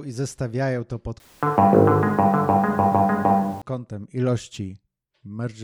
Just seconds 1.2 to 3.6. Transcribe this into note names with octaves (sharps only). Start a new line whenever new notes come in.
D3
G2
G#1
D3
G#3
G2
D3
G2
G#3
G2
G2
G#3
G2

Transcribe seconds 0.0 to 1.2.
i zestawiają to pod